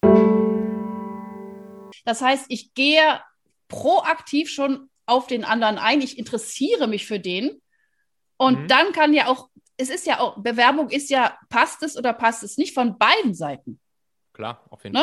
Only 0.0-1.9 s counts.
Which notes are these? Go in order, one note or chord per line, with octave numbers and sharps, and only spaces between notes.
G3 A3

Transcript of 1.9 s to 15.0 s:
Das heißt, ich gehe proaktiv schon auf den anderen ein. Ich interessiere mich für den. Und mhm. dann kann ja auch, es ist ja auch, Bewerbung ist ja, passt es oder passt es nicht von beiden Seiten. Klar, auf jeden ne?